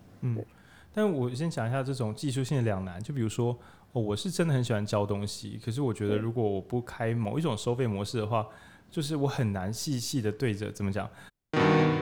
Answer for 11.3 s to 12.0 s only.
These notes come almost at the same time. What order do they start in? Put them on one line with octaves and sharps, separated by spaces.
D#3 B2 G2